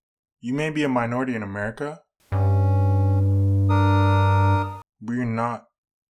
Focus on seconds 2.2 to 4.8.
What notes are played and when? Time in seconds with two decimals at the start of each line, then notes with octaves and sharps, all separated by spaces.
2.32 G2 C#4
3.69 D4 A#4 D#6